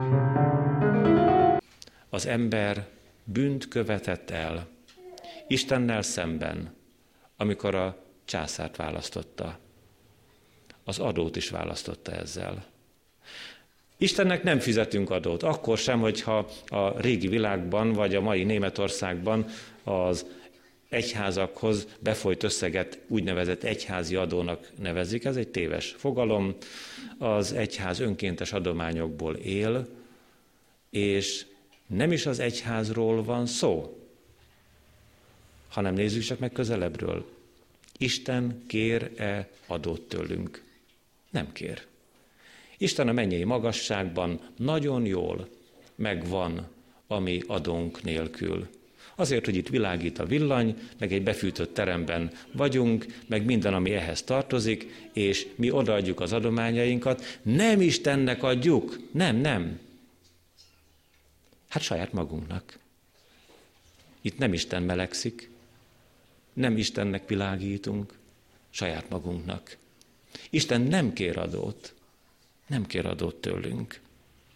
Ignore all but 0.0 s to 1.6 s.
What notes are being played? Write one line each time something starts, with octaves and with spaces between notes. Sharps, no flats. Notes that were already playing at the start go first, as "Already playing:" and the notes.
Already playing: C3
C#3
D3
G#3
A#3
E4
F4
F#4
F4